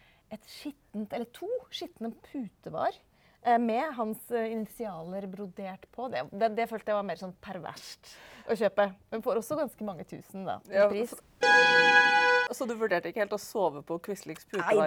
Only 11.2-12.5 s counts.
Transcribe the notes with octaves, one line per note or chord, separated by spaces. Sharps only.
B4 G#5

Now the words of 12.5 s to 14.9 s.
så du vurderte ikke helt å sove på Quislings Nei, putevar?